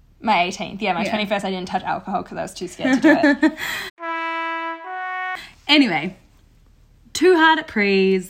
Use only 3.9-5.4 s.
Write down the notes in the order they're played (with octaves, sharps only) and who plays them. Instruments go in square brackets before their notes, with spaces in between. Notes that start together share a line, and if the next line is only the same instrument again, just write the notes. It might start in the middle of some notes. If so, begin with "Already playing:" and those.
[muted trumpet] E4
F#4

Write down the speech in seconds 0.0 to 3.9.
My 18th, yeah, my Yeah. 21st, I didn't touch alcohol because I was too scared to do it.